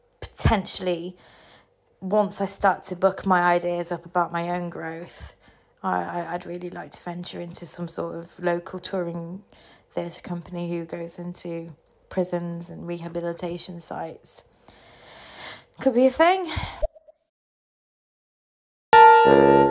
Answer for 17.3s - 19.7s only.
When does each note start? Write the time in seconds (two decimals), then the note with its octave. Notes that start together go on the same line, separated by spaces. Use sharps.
18.93 A#4 A5
19.25 C#2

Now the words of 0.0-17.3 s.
potentially once I start to book my ideas up about my own growth, I, I I'd really like to venture into some sort of local touring theatre company who goes into prisons and rehabilitation sites. Could be a thing.